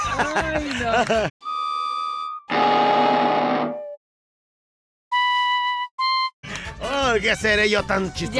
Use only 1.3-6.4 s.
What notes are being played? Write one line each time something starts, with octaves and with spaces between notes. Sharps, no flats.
D6 D#6
D#2 B2 G#4 D5
B5
C6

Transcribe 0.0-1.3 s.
Ay, no.